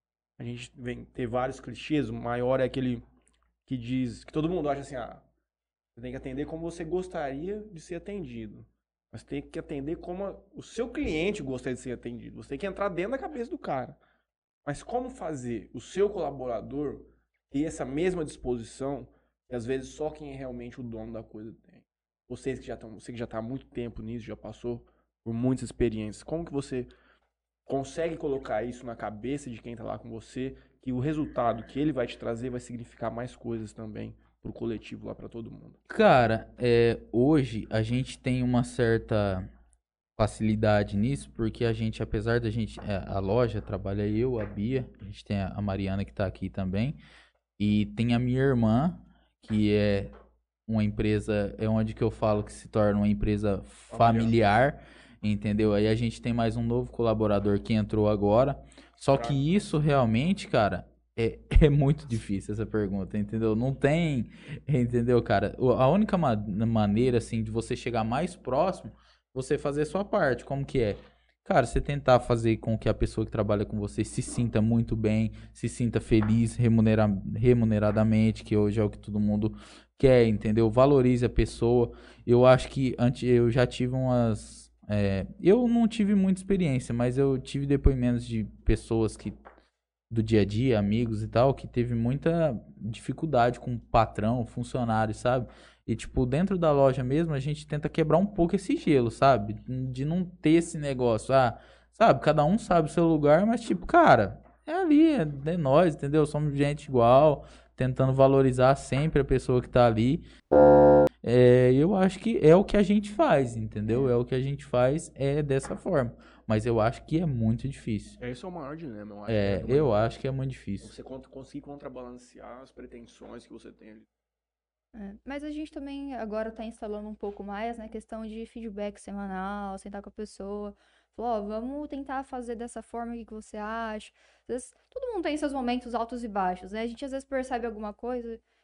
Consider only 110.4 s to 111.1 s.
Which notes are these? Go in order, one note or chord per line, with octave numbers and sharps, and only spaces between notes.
D2